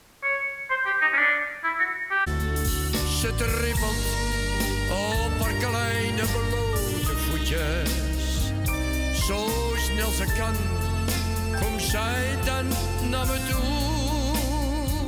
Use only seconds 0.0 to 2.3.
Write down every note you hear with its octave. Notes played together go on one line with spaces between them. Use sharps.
C#5
C5
G4
D#4
C#4
D4
E4
F#4
G4